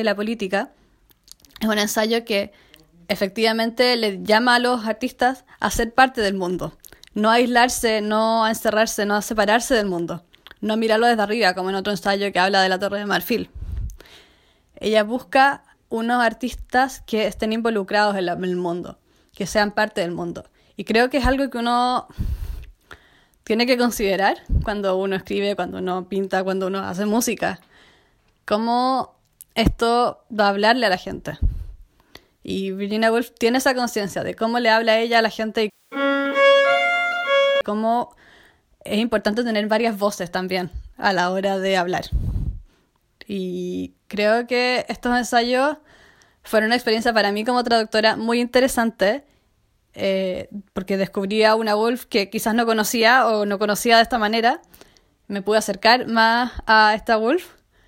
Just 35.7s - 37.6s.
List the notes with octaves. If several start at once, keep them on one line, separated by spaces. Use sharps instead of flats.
C#4
C#5
F5
C#5